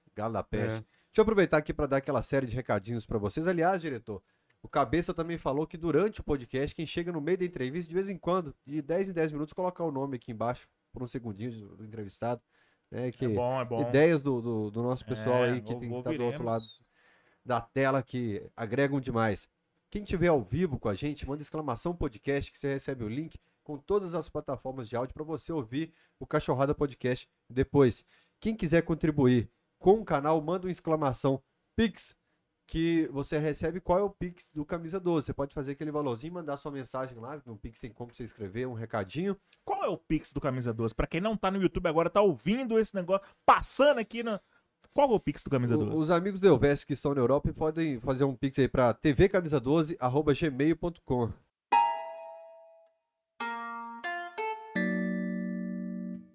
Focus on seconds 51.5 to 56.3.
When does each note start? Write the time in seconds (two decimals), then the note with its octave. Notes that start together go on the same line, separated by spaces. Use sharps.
51.72 E5 G#5 A#5
53.40 A#3
54.04 F4
54.38 A4
54.75 F#3 A#3 D#4 D5 A6 B6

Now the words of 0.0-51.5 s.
Galo da Peste. É. Deixa eu aproveitar aqui para dar aquela série de recadinhos para vocês. Aliás, diretor, o Cabeça também falou que durante o podcast, quem chega no meio da entrevista, de vez em quando, de 10 em 10 minutos, colocar o nome aqui embaixo, por um segundinho do, do entrevistado. Né, que É bom, é bom. ideias do, do, do nosso pessoal É, aí que tem estar do outro lado da tela que agregam demais. Quem tiver ao vivo com a gente, manda exclamação podcast que você recebe o link com todas as plataformas de áudio para você ouvir o Cachorrada Podcast depois. Quem quiser contribuir com o canal, manda uma exclamação Pix que você recebe qual é o Pix do Camisa 12. Você pode fazer aquele valorzinho, mandar sua mensagem lá, no Pix tem como você escrever, um recadinho. Qual é o Pix do Camisa 12? Pra quem não tá no YouTube agora, tá ouvindo esse negócio, passando aqui na. Qual é o Pix do Camisa 12? O- Os amigos do Elvestre que estão na Europa podem fazer um pix aí para tvcamisa12@gmail.com,